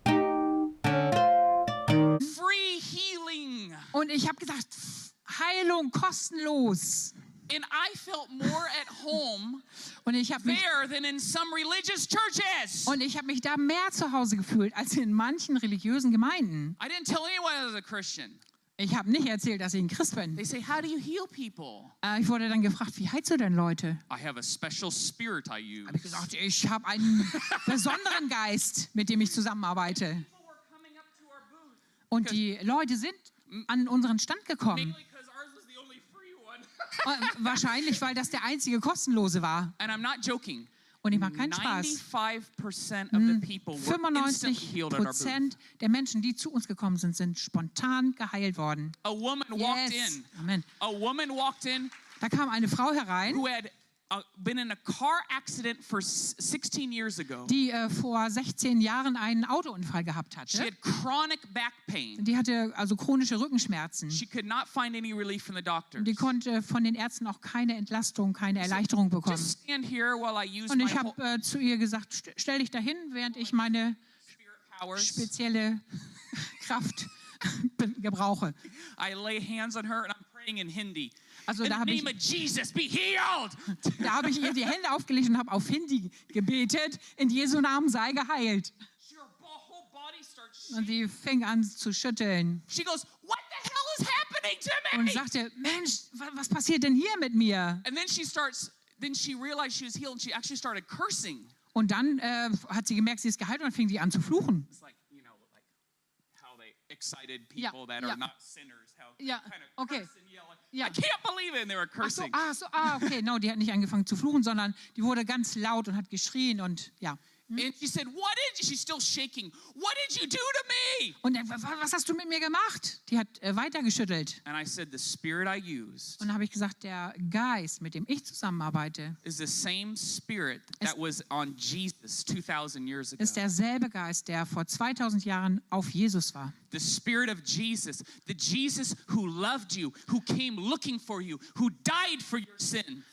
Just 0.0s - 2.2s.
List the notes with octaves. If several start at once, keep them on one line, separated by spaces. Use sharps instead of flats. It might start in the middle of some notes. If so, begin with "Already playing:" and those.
D#4 G4
D3 C#4
F4 C5
D5
D#3 D5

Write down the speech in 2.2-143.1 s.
free healing. Und ich habe gesagt, Heilung kostenlos. And I felt more at home Und ich habe mich, there than in some religious churches. und ich hab mich da mehr zu Hause gefühlt als in manchen religiösen Gemeinden. I didn't tell anyone I was a Christian. Ich habe nicht erzählt, dass ich ein Christ bin. They say, How do you heal people? Äh, ich wurde dann gefragt, wie heilst du denn Leute? I have a special spirit I use. Habe ich gesagt, ich habe einen besonderen Geist, mit dem ich zusammenarbeite. Und die Leute sind an unseren Stand gekommen. Mainly because ours was the only free one. Äh, Wahrscheinlich, weil das der einzige kostenlose war. and I'm not joking. Und ich mache keinen Spaß. 95% of the people were instantly 95 healed at our booth. Prozent der Menschen, die zu uns gekommen sind, sind spontan geheilt worden. A woman walked Yes. in. Amen. A woman walked in Da kam eine Frau herein, who had been in a car accident for s- 16 years ago. die äh, vor 16 Jahren einen Autounfall gehabt She hatte. had chronic back pain. Die hatte also chronische Rückenschmerzen. She could not find any relief from the doctor. Die konnte von den Ärzten auch keine Entlastung, keine Erleichterung bekommen. Just stand here while I use Und ich habe äh, zu ihr gesagt, "St- stell dich dahin, während ich meine spezielle Kraft gebrauche. I lay hands on her and I'm praying in Hindi. Also in da habe ich, habe ich ihr die Hände aufgelegt und habe auf Hindi gebetet. In Jesu Namen sei geheilt. Und sie fing an zu schütteln She goes, What the hell is happening to und me? sagte, Mensch, wa- was passiert denn hier mit mir? And then she starts, then she realized she was healed and she actually started cursing. Und dann äh, hat sie gemerkt, sie ist geheilt und fing sie an zu fluchen. It's like excited Yeah, people that yeah. are not sinners, how Yeah, kind of okay. curse and yell. Yeah. I can't believe it. And they were Ach so, cursing. ah, so, ah, okay, no, die hat nicht angefangen zu fluchen, sondern die wurde ganz laut und hat geschrien und ja. And she said, What did she's still shaking? What did you do to me? Und äh, wa- wa- was hast du mit mir gemacht? Die hat äh, weitergeschüttelt. And I said, The spirit I used Und habe ich gesagt, der Geist, mit dem ich zusammenarbeite, is the same spirit that was on Jesus 2,000 years ago. ist derselbe Geist, der vor 2000 Jahren auf Jesus war. The spirit of Jesus, the Jesus who loved you, who came looking for you, who died for your sin.